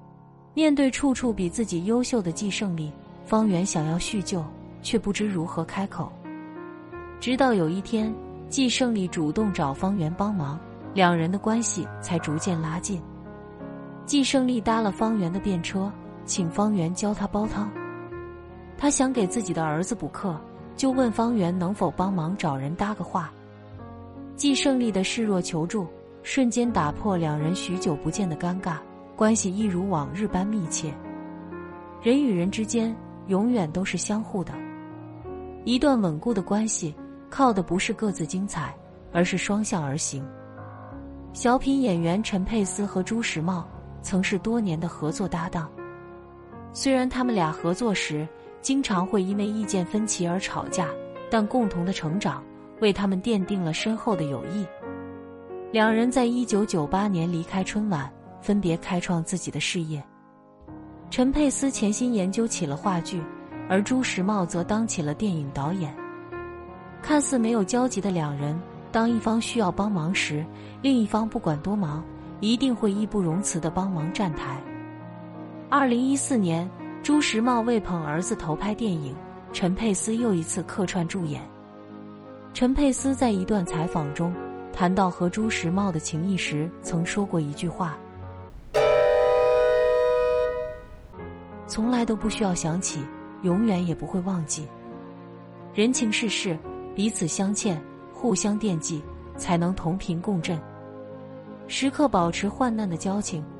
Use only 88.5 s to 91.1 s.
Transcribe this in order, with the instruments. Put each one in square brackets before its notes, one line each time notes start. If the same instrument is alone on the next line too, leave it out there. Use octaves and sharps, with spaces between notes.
[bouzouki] A4 D5 G5 [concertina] B4 D#5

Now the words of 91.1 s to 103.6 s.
：“从来都不需要想起，永远也不会忘记。人情世事，彼此相欠，互相惦记。”才能同频共振，时刻保持患难的交情，